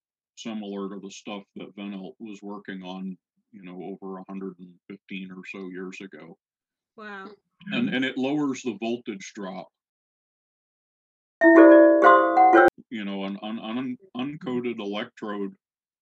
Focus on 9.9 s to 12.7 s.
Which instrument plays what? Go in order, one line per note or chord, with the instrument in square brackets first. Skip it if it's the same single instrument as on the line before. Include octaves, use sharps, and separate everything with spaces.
[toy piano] E4 E5
E4 F#4 G4 A4 C5 D5
D5
G4 A4 C5 F5 C6 D#6
F#5
F4 A4 C5 C#5 G5 E6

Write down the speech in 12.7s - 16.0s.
You know, an, an, un uncoated electrode.